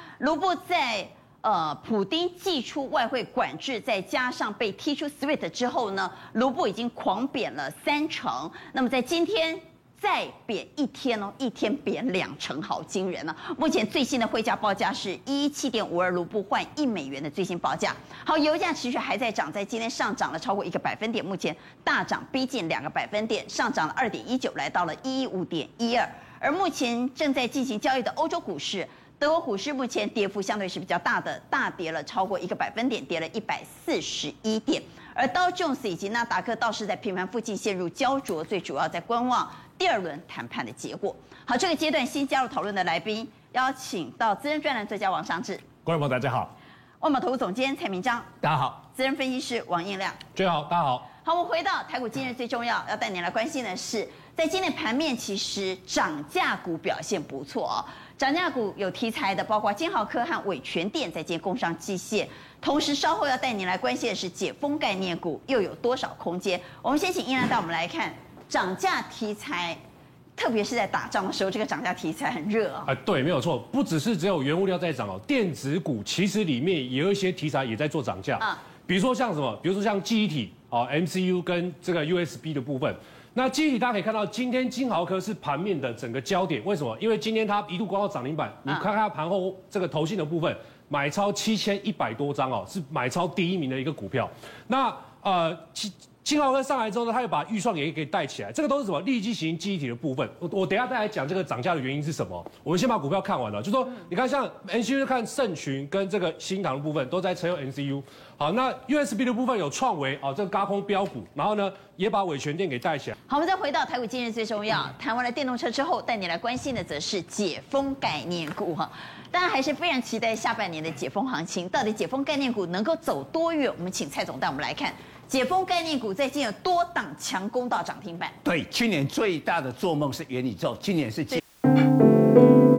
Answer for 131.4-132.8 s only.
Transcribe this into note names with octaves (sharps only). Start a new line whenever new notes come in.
D3 C4
F3 A3 C4 G4 B4
D3 B3